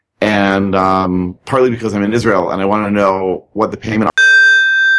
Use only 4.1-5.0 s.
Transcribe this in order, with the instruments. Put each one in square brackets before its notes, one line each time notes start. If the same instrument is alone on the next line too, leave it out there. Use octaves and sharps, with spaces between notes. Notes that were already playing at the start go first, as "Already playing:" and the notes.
[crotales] G6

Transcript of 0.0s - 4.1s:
and um, partly because I'm in Israel and I want to know what the payment